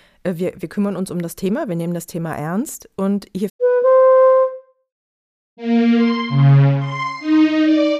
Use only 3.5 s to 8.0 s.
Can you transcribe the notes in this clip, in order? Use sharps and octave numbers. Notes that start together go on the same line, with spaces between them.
B4
C5
A#3
C6
C#3
C6
D#4
D5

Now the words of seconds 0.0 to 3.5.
äh, wir, wir kümmern uns um das Thema, wir nehmen das Thema ernst und hier